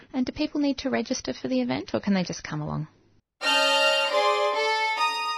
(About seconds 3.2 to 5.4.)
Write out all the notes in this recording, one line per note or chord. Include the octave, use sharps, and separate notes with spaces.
C#4 D#5 A5 F6 G6 A#6
G#4 C5 D5 C6
A4
A#5 D#6